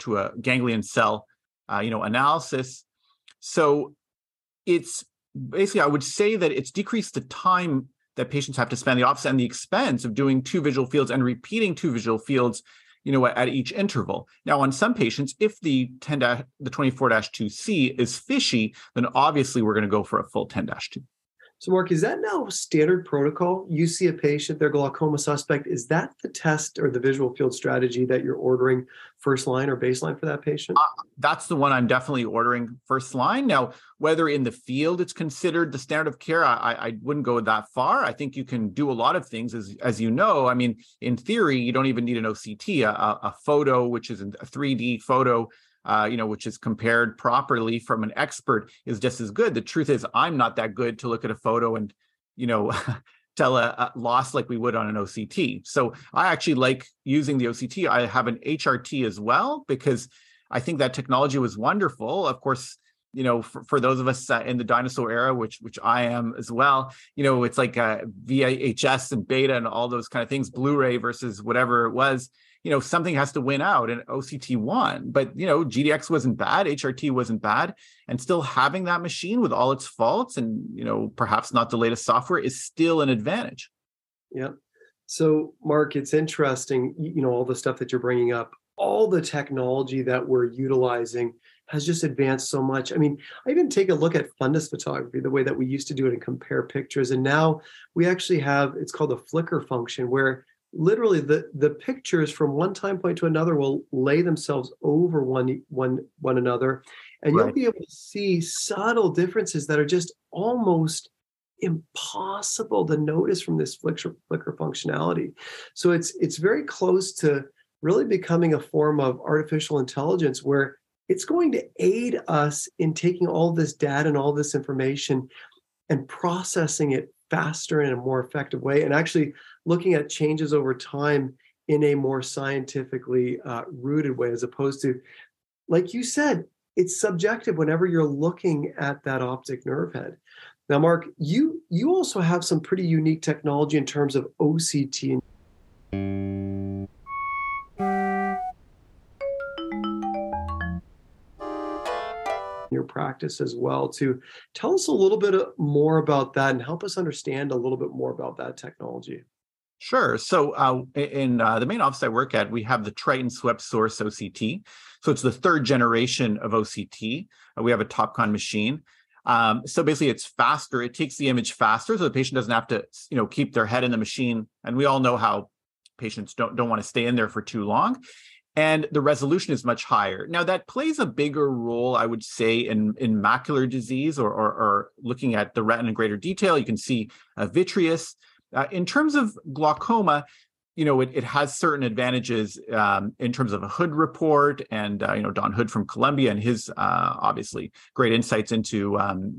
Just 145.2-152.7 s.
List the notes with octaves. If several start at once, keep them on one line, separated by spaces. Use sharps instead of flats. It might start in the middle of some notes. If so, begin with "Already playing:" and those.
G2
C#6
G3 G4 F#5
C#5
F6
E4
G#3
E4
G5
D5
E2
C#6
F3
D#4 F4 G4 G#4 D5
G#3 A3 A4 B4 F5
G4 B4 D5 E5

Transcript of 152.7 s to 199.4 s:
your practice as well to tell us a little bit uh, more about that and help us understand a little bit more about that technology Sure. So uh, in uh, the main office I work at, we have the Triton Swept Source OCT. So it's the third generation of OCT. Uh, we have a Topcon machine. Um, so basically, it's faster. It takes the image faster, so the patient doesn't have to, you know, keep their head in the machine. And we all know how patients don't don't want to stay in there for too long. And the resolution is much higher. Now that plays a bigger role, I would say, in in macular disease or or, or looking at the retina in greater detail. You can see vitreous. Uh, in terms of glaucoma, you know, it, it has certain advantages um, in terms of a Hood report and, uh, you know, Don Hood from Columbia and his uh, obviously great insights into um,